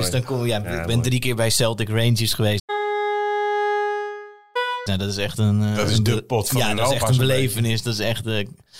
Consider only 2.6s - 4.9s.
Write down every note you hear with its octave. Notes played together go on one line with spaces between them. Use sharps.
G#4
B4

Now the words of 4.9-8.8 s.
Nou, dat is echt een. eh, Dat is een de be- pot van Ja, dat is Europa, echt een belevenis. Dat is echt. eh,